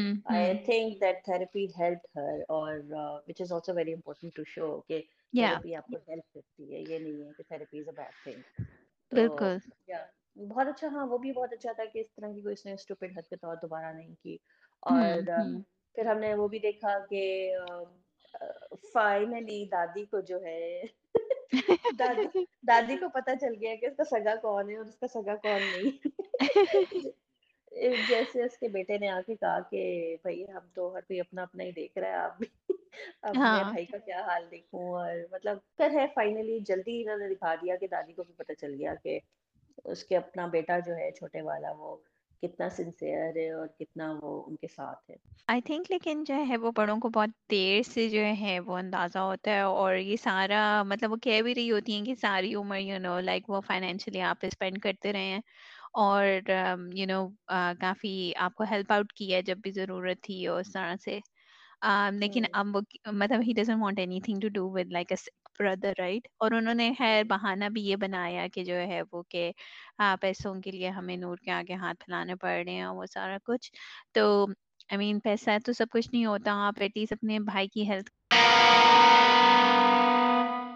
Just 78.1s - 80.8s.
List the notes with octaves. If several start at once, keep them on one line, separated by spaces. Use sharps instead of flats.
A#3 B3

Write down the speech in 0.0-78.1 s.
I think that therapy help her اور which is also very important to show کہ تھراپی آپ کو ہیلپ کرتی ہے یہ نہیں ہے کہ therapy is a bad thing بالکل بہت اچھا ہاں وہ بھی بہت اچھا تھا کہ اس طرح کی کوئی اس نے اسٹوپڈ حرکت اور دوبارہ نہیں کی اور پھر ہم نے وہ بھی دیکھا کہ فائنلی دادی کو جو ہے دادی دادی کو پتا چل گیا کہ اس کا سگا کون ہے اور اس کا سگا کون نہیں جیسے اس کے بیٹے نے آ کے کہا کہ بھائی ہم تو ہر کوئی اپنا اپنا ہی دیکھ رہا ہے آپ بھی اب میں ہاں۔ بھائی کا کیا حال دیکھوں؟ اور مطلب ہے فائنلی جلدی انہوں نے دکھا دیا کہ دادی کو بھی پتا چل گیا کہ اس کے اپنا بیٹا جو ہے چھوٹے والا وہ کتنا سنسیئر ہے اور کتنا وہ ان کے ساتھ ہے۔ آئی تھنک لیکن جو ہے وہ بڑوں کو بہت دیر سے جو ہے وہ اندازہ ہوتا ہے اور یہ سارا مطلب وہ کہہ بھی رہی ہوتی ہیں کہ ساری عمر یو نو لائک وہ فائنینشلی آپ اسپینڈ کرتے رہے ہیں اور یو نو کافی آپ کو ہیلپ آؤٹ کیا ہے جب بھی ضرورت تھی اس طرح سے۔ لیکن اب وہ مطلب he doesn't want anything to do with like brother right اور انہوں نے خیر بہانہ بھی یہ بنایا کہ جو ہے وہ کہ پیسوں کے لیے ہمیں نور کے آگے ہاتھ پھیلانے پڑ رہے ہیں وہ سارا کچھ۔ تو آئی مین پیسہ تو سب کچھ نہیں ہوتا آپ ایٹ لیسٹ اپنے بھائی کی ہیلتھ